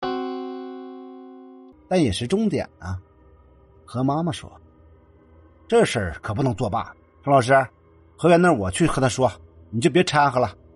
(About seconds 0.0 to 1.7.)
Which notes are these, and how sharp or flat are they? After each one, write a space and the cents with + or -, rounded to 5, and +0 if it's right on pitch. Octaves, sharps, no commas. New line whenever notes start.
C4 +0 F#4 +5